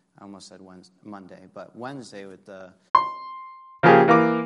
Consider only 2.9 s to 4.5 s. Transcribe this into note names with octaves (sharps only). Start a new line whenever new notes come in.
C6
C#3 F3 A#3 G4 G#4
E3 A#3 F5 D6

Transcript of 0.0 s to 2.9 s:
I almost said Wednesday, Monday, but Wednesday with the